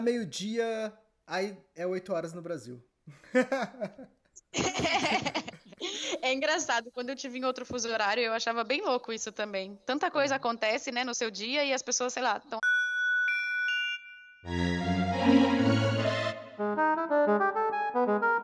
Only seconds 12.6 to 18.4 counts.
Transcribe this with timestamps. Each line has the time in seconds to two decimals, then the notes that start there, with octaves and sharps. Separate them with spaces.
12.63 F#6
13.28 D7
13.68 F7
14.42 F2 A#5 G#6 B6
14.76 F#2 F5
15.08 A#3 C4 C#4 G#5 A#5 B5
15.55 A2 C#5 F6 F#6 C#7
15.93 D#5 E5 C6 A6
16.59 G#3
16.77 D#4
16.97 E4
17.10 D4
17.27 G#3
17.40 G4
17.55 A4
17.72 G#5
17.94 B3
18.07 G#3
18.22 A#4